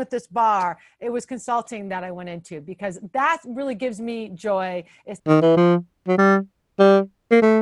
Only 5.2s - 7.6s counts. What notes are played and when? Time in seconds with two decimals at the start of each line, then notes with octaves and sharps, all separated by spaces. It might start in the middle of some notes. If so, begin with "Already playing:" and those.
5.28 D#3
5.42 E3
5.56 F3
6.08 F#3
6.18 G3
6.79 G3
7.31 A#3
7.42 A3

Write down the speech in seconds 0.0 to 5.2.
with this bar, it was consulting that I went into because that really gives me joy is